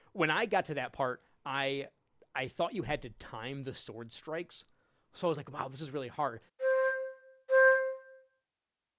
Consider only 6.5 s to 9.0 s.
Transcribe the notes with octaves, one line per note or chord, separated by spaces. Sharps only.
C5
C5